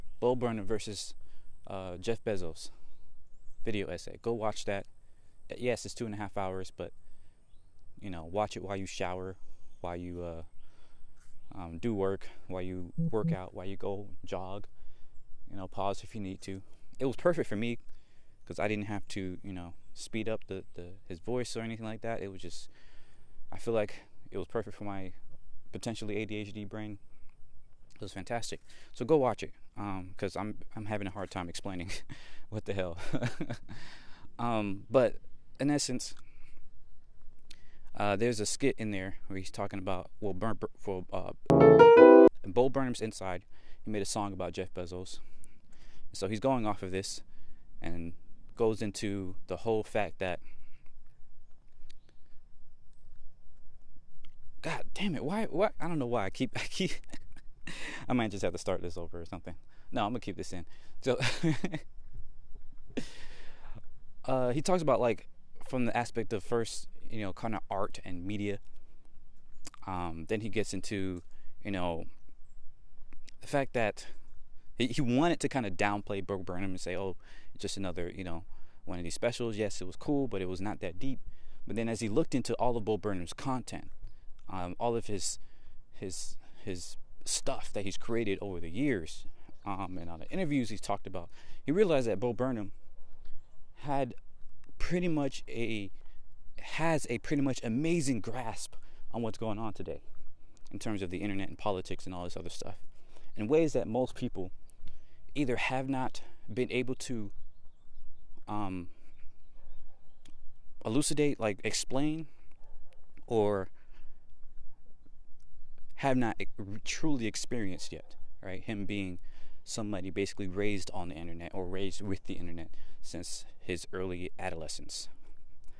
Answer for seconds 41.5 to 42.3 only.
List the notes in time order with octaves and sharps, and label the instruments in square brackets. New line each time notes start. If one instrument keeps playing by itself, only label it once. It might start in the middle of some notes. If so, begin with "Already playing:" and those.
Already playing: [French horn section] D#2 C#3 E3
[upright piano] A4
A#4
[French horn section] C4 E4 G4 [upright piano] B4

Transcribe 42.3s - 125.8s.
Bo Burnham's Inside. He made a song about Jeff Bezos, so he's going off of this, and goes into the whole fact that God damn it, why what I don't know why I keep I keep I might just have to start this over or something. No, I'm gonna keep this in. So uh, he talks about like from the aspect of first, you know, kind of art and media. Um, then he gets into, you know, the fact that he, he wanted to kind of downplay Bo Burnham and say, oh, just another, you know, one of these specials. Yes, it was cool, but it was not that deep. But then as he looked into all of Bo Burnham's content, um, all of his his his stuff that he's created over the years, um, and on the interviews he's talked about, he realized that Bo Burnham had pretty much a has a pretty much amazing grasp on what's going on today in terms of the internet and politics and all this other stuff in ways that most people either have not been able to um, elucidate, like explain, or have not truly experienced yet. Right? Him being somebody basically raised on the internet or raised with the internet since his early adolescence.